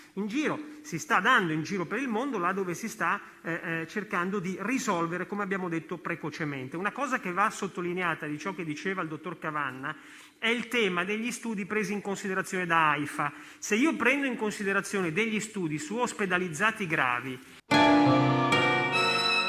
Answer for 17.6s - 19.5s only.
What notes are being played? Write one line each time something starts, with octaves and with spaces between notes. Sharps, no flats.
B3 D4 F4 A#4 E5 G#5
C3 D6
F3 F#4 A#4
F#3 A#3 E6